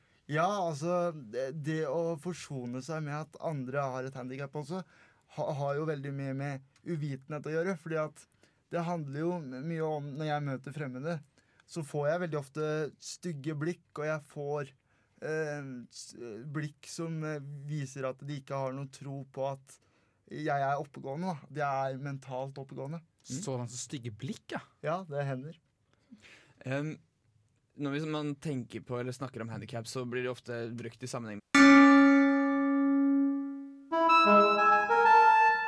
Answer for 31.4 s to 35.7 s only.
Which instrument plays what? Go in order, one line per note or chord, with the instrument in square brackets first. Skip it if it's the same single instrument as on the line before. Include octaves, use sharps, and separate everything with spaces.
[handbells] C#4 D6 F6 A6 B6 C#7
[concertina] E4
E6
G#3
E6
G#5
G#5
A#4
A5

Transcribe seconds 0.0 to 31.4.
Ja, altså det, det å forsone seg med at andre har et handikap også, ha, har jo veldig mye med uvitenhet å gjøre. Fordi at det handler jo mye om Når jeg møter fremmede, så får jeg veldig ofte stygge blikk, og jeg får eh, blikk som eh, viser at de ikke har noen tro på at jeg er oppegående. da. De er mentalt oppegående. Sånn så stygge blikk, ja. Ja, det hender. Um, når man tenker på eller snakker om handikap, så blir det ofte brukt i sammenheng